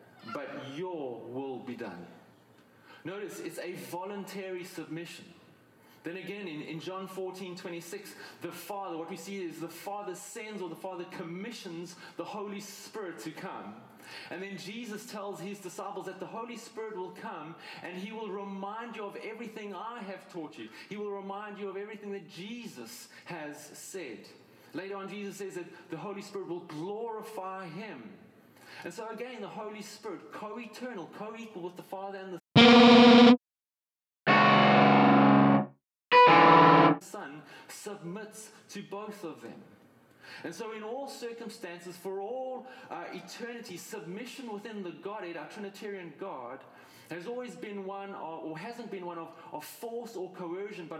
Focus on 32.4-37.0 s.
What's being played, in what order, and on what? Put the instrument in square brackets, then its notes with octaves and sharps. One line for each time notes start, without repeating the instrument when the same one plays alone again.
[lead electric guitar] A#3 B3
[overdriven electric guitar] C#2 F#4
B4
D3 E3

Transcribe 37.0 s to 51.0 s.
Son, submits to both of them. And so, in all circumstances, for all uh, eternity, submission within the Godhead, our Trinitarian God, has always been one of, or hasn't been one of, of force or coercion, but